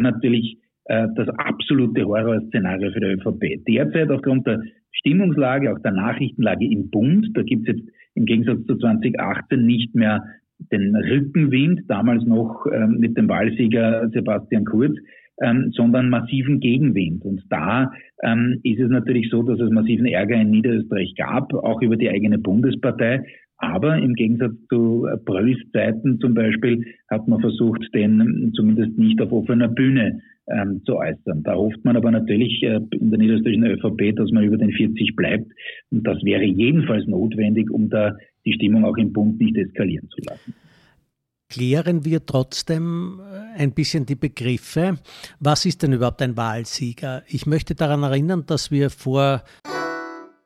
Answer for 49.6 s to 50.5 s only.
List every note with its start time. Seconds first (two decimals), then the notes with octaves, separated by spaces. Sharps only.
49.65 D4
49.68 F#4
49.71 B4
49.75 E4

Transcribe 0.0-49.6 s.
natürlich äh, das absolute Horrorszenario für die ÖVP. Derzeit aufgrund der Stimmungslage, auch der Nachrichtenlage im Bund, da gibt es jetzt im Gegensatz zu 2018 nicht mehr den Rückenwind, damals noch ähm, mit dem Wahlsieger Sebastian Kurz, ähm, sondern massiven Gegenwind. Und da ähm, ist es natürlich so, dass es massiven Ärger in Niederösterreich gab, auch über die eigene Bundespartei. Aber im Gegensatz zu Pröls Zeiten zum Beispiel hat man versucht, den zumindest nicht auf offener Bühne ähm, zu äußern. Da hofft man aber natürlich äh, in der niederösterreichischen ÖVP, dass man über den 40 bleibt. Und das wäre jedenfalls notwendig, um da die Stimmung auch im Bund nicht eskalieren zu lassen klären wir trotzdem äh, ein bisschen die Begriffe. Was ist denn überhaupt ein Wahlsieger? Ich möchte daran erinnern, dass wir vor